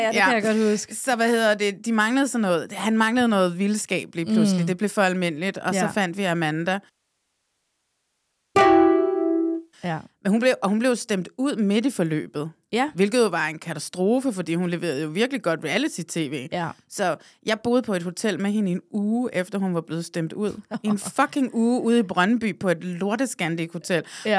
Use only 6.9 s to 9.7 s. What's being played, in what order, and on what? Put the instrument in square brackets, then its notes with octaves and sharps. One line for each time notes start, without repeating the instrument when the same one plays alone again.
[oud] E4 F#4 G4